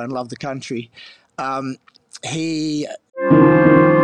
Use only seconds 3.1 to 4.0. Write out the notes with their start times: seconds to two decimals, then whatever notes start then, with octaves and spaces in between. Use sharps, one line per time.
3.16 G3 C#4 F4 C5
3.30 D#3
3.41 F3
3.64 D#3